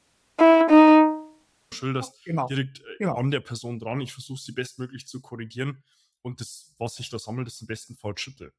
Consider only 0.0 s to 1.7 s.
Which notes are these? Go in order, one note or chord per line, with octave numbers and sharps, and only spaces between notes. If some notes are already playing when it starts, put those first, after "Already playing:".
E4
D#4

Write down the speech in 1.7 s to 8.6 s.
schilderst, genau. direkt äh, genau. an der Person dran. Ich versuche sie bestmöglich zu korrigieren. Und das, was sich da sammelt, ist im besten Fall Schritte.